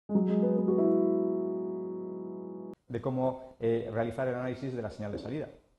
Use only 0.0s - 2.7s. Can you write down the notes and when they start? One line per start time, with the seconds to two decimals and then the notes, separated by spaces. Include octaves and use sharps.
0.09 G#3
0.15 F#3
0.29 G#3
0.42 B3
0.57 B3
0.68 F#4
0.78 E4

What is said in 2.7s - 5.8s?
de cómo eh, realizar el análisis de la señal de salida.